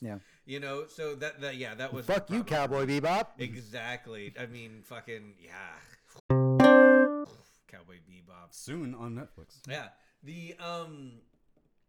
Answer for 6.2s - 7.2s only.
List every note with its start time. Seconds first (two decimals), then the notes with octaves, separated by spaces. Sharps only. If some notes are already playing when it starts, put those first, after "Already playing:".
6.30 C3
6.60 C4 D4 C5 D5